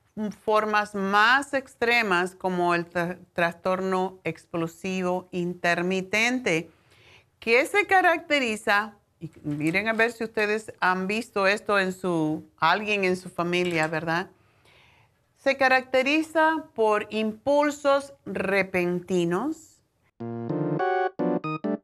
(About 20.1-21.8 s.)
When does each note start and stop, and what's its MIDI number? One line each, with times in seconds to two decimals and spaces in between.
20.20 20.48 46
20.49 20.77 50
20.49 20.77 51
20.49 20.77 53
20.79 21.07 66
20.79 21.07 67
20.79 21.07 73
20.79 21.07 78
21.19 21.37 53
21.19 21.37 54
21.19 21.37 59
21.19 21.37 62
21.44 21.56 51
21.44 21.56 87
21.64 21.75 55
21.64 21.75 57
21.64 21.75 62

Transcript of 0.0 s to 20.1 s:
formas más extremas como el trastorno explosivo intermitente ¿Qué se caracteriza? Y miren a ver si ustedes han visto esto en su, alguien en su familia, ¿verdad? Se caracteriza por impulsos repentinos